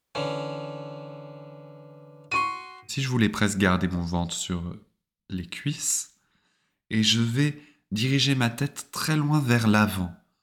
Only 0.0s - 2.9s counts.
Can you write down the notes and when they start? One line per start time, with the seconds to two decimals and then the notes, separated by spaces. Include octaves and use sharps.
0.15 D3 E3 C#4
2.32 F#4 C6 C#6 D#7